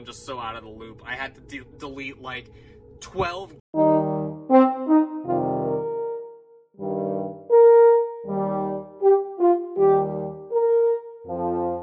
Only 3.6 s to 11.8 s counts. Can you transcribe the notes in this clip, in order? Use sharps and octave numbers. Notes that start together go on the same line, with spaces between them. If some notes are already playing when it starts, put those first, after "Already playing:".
D#2 D#3 G3 D#4
C4
D#4
F2 C3 D#3 G3 F4
A#4
G2 D#3 G3
A#4
D#2 D#3 G3
G4
F4
D#2 D#3 G3 G4
A#4
F2 F3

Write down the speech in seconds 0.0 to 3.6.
just so out of the loop. I had to de- delete like 12